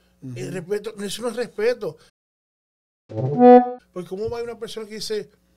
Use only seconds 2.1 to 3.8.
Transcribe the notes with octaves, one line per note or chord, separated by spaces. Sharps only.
A2
C3
D3
B3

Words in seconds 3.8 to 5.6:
Porque cómo va una persona que dice,